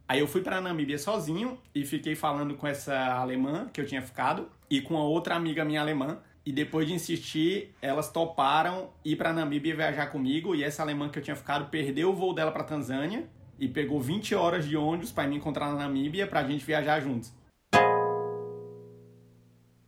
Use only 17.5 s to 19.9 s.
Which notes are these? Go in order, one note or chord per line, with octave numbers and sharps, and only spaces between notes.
A#2 F3 B3 G#4 D#5 G#5